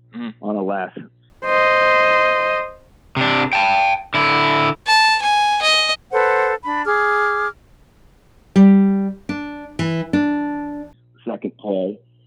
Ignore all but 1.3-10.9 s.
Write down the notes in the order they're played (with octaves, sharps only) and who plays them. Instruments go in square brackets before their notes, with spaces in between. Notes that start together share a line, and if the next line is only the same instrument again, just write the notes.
[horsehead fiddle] C5 D#5
[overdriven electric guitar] C3 D4
G5 A5
D3 E4
[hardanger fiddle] A5
G#5
D#5
[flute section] A4 B4 C5 F#5
D4 B5
G#4 D6 F6
[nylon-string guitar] G3
D4
E3
D4